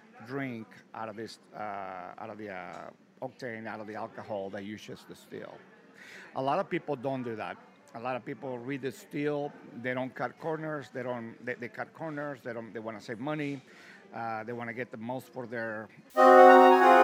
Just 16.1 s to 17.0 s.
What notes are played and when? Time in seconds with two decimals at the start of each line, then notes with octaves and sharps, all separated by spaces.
16.17 C4 F#4 D#5
16.38 F#5
16.49 A#5
16.60 A#5
16.70 G#5
16.80 C4 F4 G#4 F#5